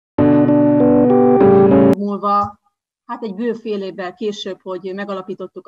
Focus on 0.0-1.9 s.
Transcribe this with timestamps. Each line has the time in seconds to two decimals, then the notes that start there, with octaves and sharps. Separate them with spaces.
0.18 B2 D3 D4
0.48 D4
0.80 B3
1.10 G4
1.40 A2 C#3 G3
1.71 A2 C#3 C#4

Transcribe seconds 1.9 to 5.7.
múlva, hát egy bő fél évvel később, hogy megalapítottuk